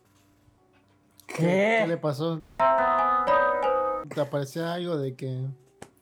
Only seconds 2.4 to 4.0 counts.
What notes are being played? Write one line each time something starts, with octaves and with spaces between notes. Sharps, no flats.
C4 E5 A#5 C6
B3
G#5
D#4 C#5 D5 B5
B4 C5 G#5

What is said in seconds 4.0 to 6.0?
¿Te aparecía algo de que...